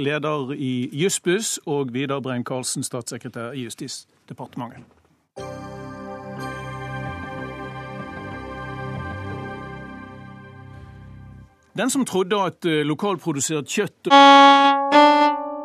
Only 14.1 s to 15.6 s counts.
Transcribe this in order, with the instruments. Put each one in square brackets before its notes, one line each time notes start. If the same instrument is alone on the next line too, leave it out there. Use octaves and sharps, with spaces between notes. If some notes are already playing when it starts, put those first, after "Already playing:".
Already playing: [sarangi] C#4
D4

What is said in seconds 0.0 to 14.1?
leder i Jussbuss, og Vidar Brein-Karlsen, statssekretær i Justisdepartementet. Den som trodde at eh, lokalprodusert kjøtt